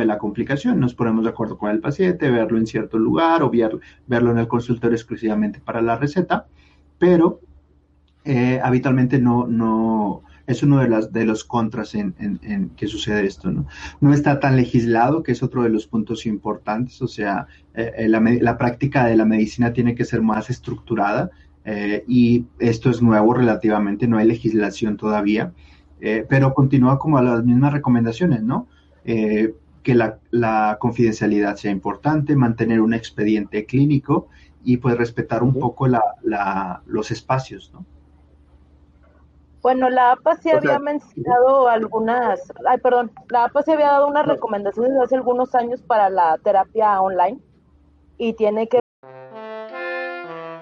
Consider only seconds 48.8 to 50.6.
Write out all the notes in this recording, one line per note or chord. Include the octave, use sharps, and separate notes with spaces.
C3
A3
C4 F4
E3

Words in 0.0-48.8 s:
la complicación. Nos ponemos de acuerdo con el paciente, verlo en cierto lugar o ver, verlo en el consultorio exclusivamente para la receta, pero eh, habitualmente no, no, es uno de, las, de los contras en, en, en, que sucede esto, ¿no? No está tan legislado, que es otro de los puntos importantes, o sea, eh, la, la, práctica de la medicina tiene que ser más estructurada eh, y esto es nuevo relativamente, no hay legislación todavía, eh, pero continúa como a las mismas recomendaciones, ¿no? Eh, que la, confidencialidad sea importante, mantener un expediente clínico y pues respetar un poco la, los espacios, ¿no? Bueno, la APA sí había mencionado algunas, ay, perdón, la APA sí había dado unas recomendaciones hace algunos años para la terapia online y tiene que